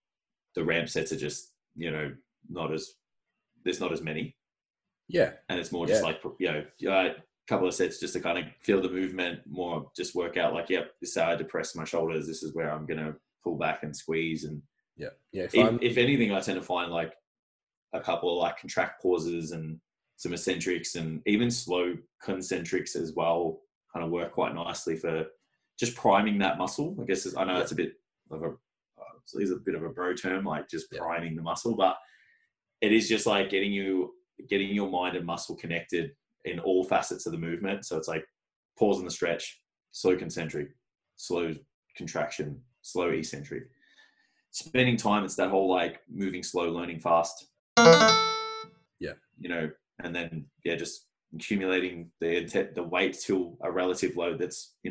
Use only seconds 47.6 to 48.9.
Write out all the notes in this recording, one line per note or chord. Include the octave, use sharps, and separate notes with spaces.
A#3
E3
D4
A3
A4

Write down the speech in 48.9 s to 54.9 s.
Yeah. You know, and then yeah, just accumulating the intent, the weight to a relative load that's you